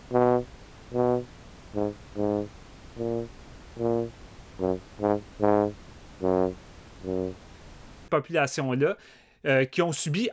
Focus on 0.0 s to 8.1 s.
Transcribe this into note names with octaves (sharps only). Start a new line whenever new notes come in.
B2
B2
G#2
G#2
A#2
A#2
F#2
G#2
G#2
F#2
F#2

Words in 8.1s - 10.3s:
population-là. Euh, qui ont subi